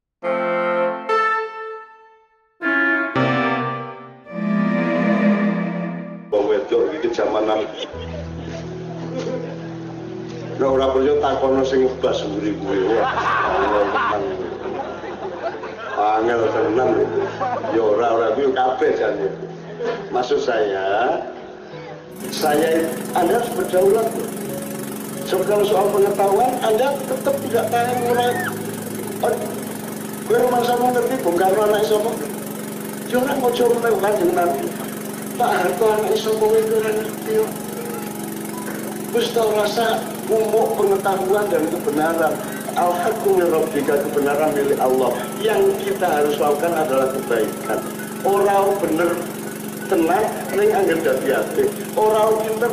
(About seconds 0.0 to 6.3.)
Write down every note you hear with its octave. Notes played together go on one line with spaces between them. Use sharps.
F3 A3 C4
A4 A5
C#4 E4 F4
C3 A#3 B3 D5
F3 G#3 A#3 B3 E4 D5